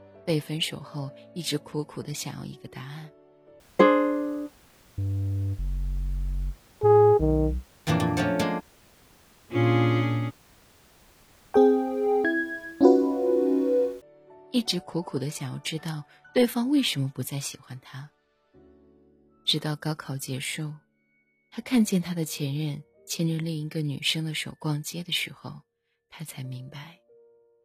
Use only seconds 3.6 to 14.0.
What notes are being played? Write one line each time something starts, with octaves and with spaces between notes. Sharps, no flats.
D4 G#4 C5
G2
F#1
A2 G#4
B1 D#3
F2 A#2 E3 A#3 D4
A#2
F3 F#3 A3 C#4
G#3 A#3 D4
A#2 C#4 D4 F4 G#4
C4 G#4 G5
E4 G#6
C#4 D#4 F4 F#4 B4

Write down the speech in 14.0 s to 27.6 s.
一直苦苦的想要知道对方为什么不再喜欢他。直到高考结束，他看见他的前任牵着另一个女生的手逛街的时候，他才明白，